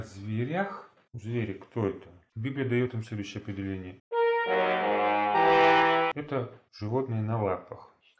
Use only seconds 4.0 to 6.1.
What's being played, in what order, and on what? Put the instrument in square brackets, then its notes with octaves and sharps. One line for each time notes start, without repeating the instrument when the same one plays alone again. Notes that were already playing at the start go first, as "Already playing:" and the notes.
[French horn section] A#4
D#2 F#3
G#2
[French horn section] E3 [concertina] G4 A#5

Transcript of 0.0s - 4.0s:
зверях. Звери, кто это? Библия дает им следующее определение.